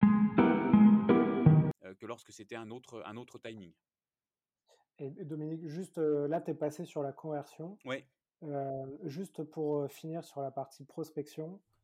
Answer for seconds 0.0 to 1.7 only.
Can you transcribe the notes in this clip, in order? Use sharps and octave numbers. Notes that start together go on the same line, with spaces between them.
G#3
B3 E4 G4 A#4
G#3
B3 E4 G4 A#4
D#3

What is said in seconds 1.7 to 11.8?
que lorsque c'était un autre, un autre timing. Et Dominique, juste euh, là, tu es passé sur la conversion. Oui. Euh, juste pour euh, finir sur la partie prospection,